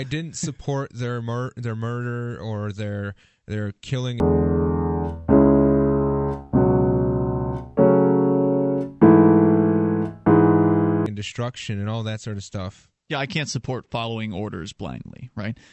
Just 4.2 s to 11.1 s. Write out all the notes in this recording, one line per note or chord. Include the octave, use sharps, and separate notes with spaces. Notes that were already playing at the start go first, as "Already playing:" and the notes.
Already playing: E2 D3 G#3
C#2 C#3 G#3 C#4 E4
C#2 B2 F#3
C#3 F#3 A3 C#4
G#2 E3 A3 E4
G#2 E3 G#3